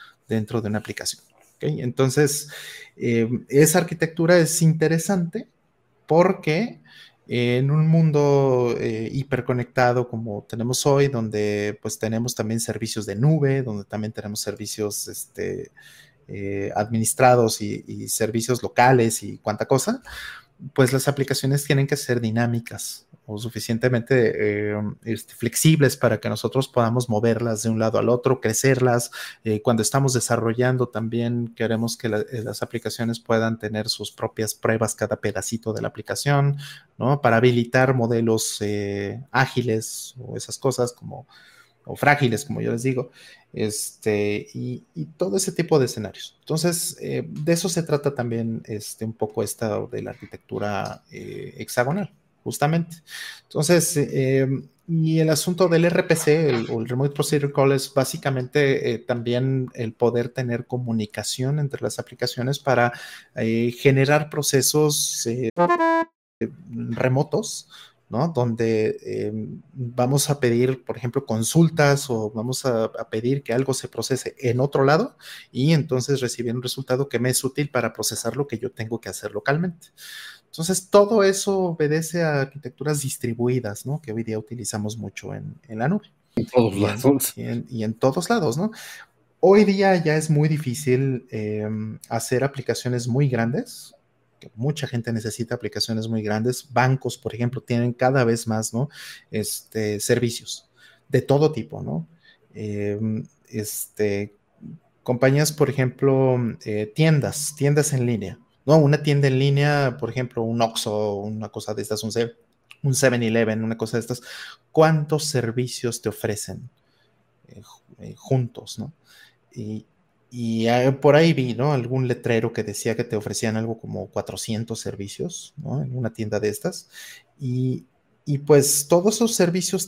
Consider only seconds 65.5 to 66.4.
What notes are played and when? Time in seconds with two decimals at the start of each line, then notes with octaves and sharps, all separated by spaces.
65.58 F3
65.68 F4
65.79 E4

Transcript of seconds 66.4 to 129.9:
remotos donde em, vamos a pedir, por ejemplo, consultas o vamos a, pedir que algo se procese en otro lado y entonces recibir un resultado que me es útil para procesar lo que yo tengo que hacer localmente. Entonces, todo eso obedece a arquitecturas distribuidas, ¿no? Que hoy día utilizamos mucho en, la nube. En todos lados. y en, todos lados, ¿no? Hoy día ya es muy difícil em, hacer aplicaciones muy grandes mucha gente necesita aplicaciones muy grandes. Bancos, por ejemplo, tienen cada vez más, ¿no? Este, servicios de todo tipo, ¿no? Em, este, compañías, por ejemplo, eh, tiendas, tiendas en línea, ¿no? Una tienda en línea, por ejemplo, un Oxxo, una cosa de estas, un 7-Eleven, una cosa de estas. ¿Cuántos servicios te ofrecen eh, eh, juntos, ¿no? Y, y ah, por ahí vi, ¿no? Algún letrero que decía que te ofrecían algo como 400 servicios, ¿no? En una tienda de estas. Y, pues todos esos servicios